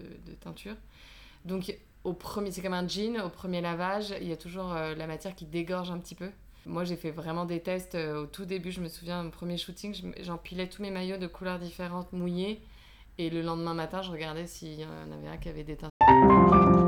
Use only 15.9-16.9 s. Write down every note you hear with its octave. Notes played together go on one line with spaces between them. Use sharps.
A5
C3 A#5
C2
C6
F3
C2 D6
F3